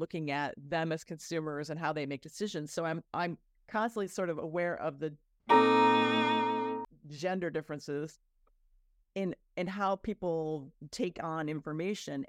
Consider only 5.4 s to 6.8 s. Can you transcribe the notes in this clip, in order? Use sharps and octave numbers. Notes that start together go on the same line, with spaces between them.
A#2 C4 D#4 A4 A#5 D6